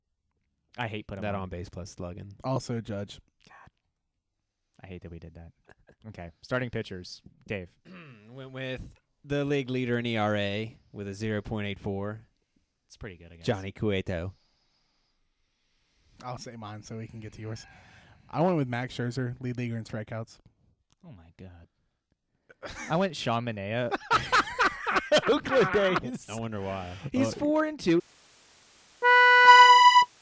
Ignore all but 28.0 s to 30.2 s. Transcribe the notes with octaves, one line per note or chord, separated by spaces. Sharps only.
B4
B5